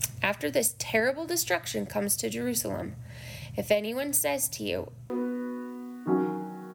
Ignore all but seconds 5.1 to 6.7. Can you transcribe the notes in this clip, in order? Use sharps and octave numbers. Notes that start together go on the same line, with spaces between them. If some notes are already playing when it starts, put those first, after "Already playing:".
Already playing: B3 F#4 B4
D#3 F#3 C#4 F#4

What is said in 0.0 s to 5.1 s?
after this terrible destruction comes to Jerusalem, if anyone says to you,